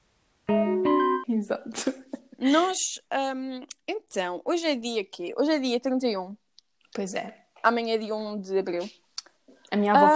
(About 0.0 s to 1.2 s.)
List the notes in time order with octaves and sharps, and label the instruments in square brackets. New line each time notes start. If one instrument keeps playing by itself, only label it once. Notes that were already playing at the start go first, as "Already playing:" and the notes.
[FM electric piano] G#3 [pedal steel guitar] D#4 A#5 [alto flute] E5
[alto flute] F#4
[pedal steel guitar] C4 B5 C6 [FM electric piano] D4
[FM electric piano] G6